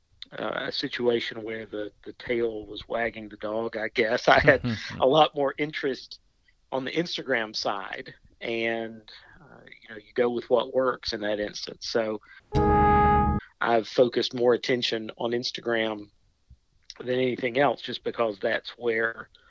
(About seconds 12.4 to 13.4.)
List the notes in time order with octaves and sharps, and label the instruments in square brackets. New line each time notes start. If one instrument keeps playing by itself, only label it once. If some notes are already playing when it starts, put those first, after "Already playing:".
[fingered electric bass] D#1 C#2 D#3 [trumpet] G#4